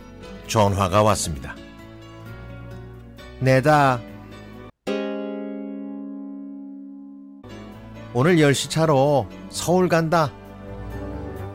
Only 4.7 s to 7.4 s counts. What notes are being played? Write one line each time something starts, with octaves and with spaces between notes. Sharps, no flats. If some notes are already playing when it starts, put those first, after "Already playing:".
G#3 C#4 G4 G#4 C5 D#5